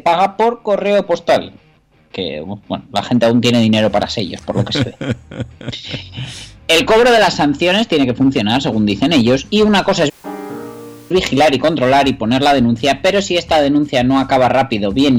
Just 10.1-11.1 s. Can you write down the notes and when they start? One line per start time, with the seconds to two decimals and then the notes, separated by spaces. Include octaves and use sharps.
10.24 G3 D4 D#4 G#4
10.49 A#2 D3 A#3